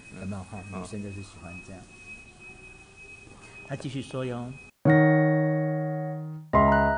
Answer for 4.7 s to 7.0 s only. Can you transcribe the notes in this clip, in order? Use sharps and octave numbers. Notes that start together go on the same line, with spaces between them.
D#3 C#5 F#5 A#6
C#2 D#5 E5 C6
A#5 F#6